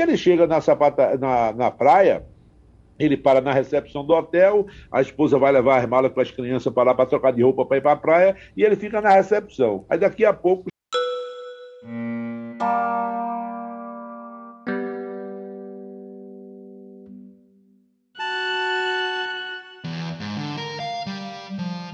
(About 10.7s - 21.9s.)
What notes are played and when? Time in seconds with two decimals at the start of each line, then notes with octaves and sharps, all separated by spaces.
10.93 B4 E6
11.86 A#2
12.60 G3 A#3 A5
14.67 G3 B3
18.19 F#4 A5 F#6
19.84 E2
20.20 G#2
20.37 D3
20.57 A#4
20.80 F5
21.06 G3
21.59 F3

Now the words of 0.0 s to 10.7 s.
ele chega na, sapata, na, na praia, ele para na recepção do hotel, a esposa vai levar as malas para as crianças para lá para trocar de roupa para ir para a praia, e ele fica na recepção. Aí daqui a pouco